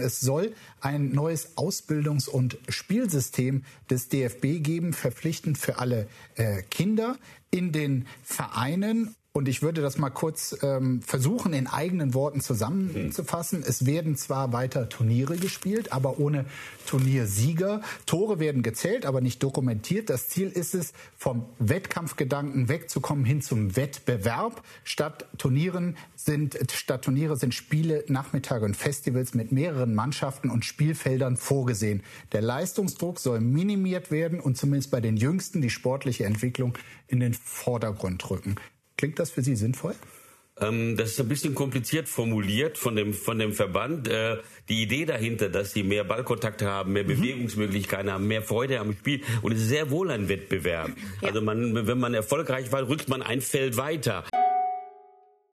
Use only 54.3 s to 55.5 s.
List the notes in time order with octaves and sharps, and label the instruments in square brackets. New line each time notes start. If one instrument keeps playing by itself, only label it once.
[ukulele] G4 G#4 E5 F#5